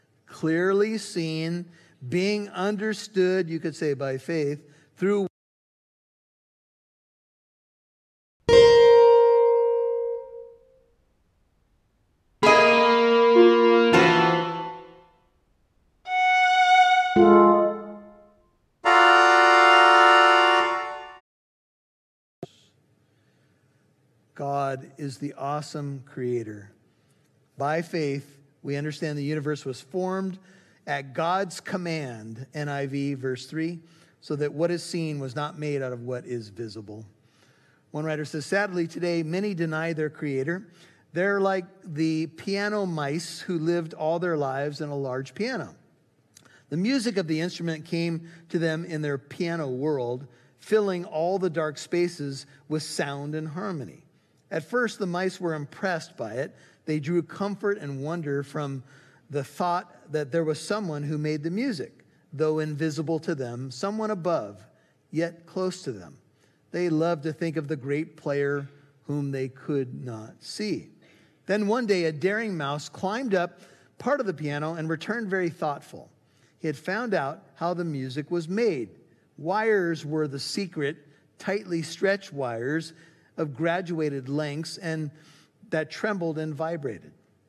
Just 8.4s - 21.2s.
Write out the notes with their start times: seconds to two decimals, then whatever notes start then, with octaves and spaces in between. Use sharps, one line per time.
8.49 A#4 C5
12.43 A#3 G#4 D#5 B5
13.35 F4
13.93 E3 F4 F#4 C5 A5
16.09 F#5
17.16 G#3 F4 A4
18.85 F4 F#4 A4 D5 F5 A#5